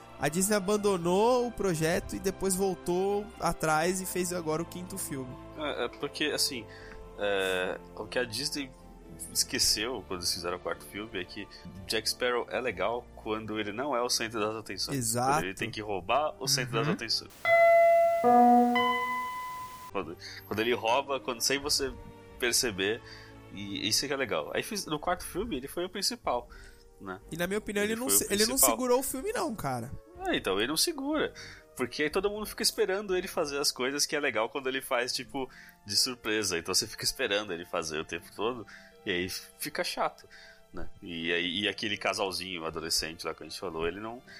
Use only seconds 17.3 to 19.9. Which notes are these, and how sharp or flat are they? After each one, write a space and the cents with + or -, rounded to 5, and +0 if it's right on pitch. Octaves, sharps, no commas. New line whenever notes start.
E5 +40
B3 -35
B5 +30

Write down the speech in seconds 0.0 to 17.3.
A Disney abandonou o projeto e depois voltou atrás e fez agora o quinto filme. É, é porque, assim, é, o que a Disney esqueceu quando eles fizeram o quarto filme é que Jack Sparrow é legal quando ele não é o centro das atenções. Exato. Quando ele tem que roubar o centro Uhum. das atenções.